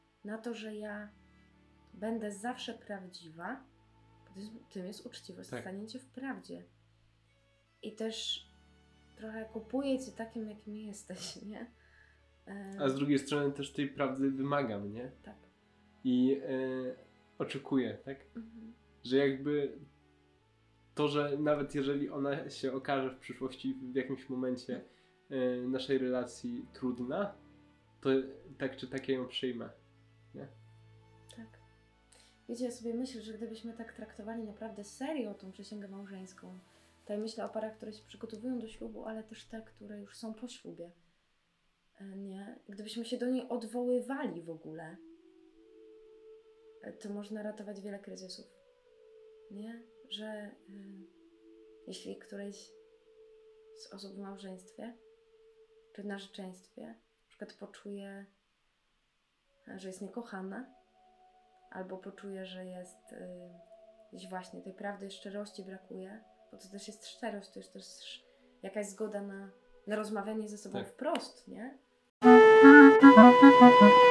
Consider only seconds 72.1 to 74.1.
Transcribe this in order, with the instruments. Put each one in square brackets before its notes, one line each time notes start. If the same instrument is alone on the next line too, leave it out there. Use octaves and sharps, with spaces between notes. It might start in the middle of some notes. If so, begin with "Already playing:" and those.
[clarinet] B3 [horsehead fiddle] A4
[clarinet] C#4
D4
C#4
[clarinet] C#4 [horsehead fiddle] B4
[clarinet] A3
B3
C#4
B3
G#3